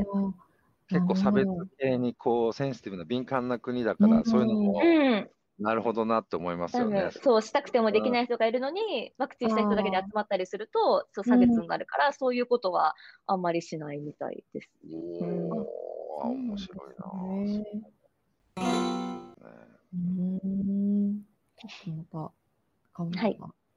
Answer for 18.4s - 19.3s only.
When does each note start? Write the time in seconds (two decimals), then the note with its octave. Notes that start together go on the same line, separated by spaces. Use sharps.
18.57 F#3
18.61 B3
18.65 F4
18.69 G4
18.73 A4